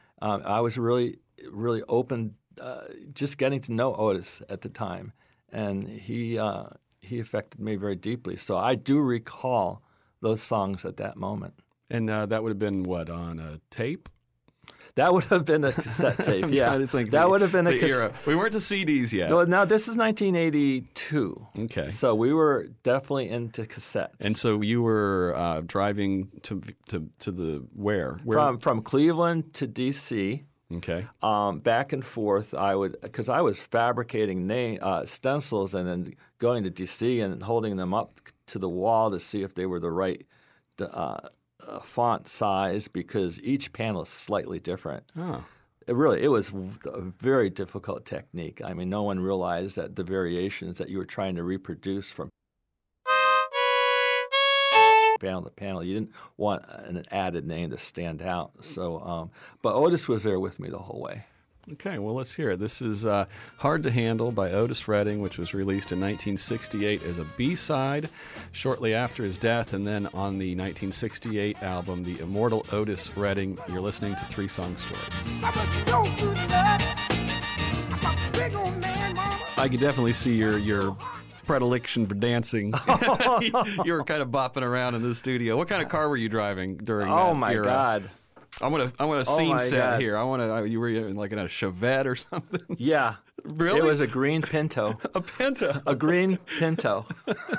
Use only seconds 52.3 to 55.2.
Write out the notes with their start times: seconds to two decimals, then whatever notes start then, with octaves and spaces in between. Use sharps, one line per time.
53.08 C5 D#5
53.54 B4 C#5
54.33 C#5
54.70 A4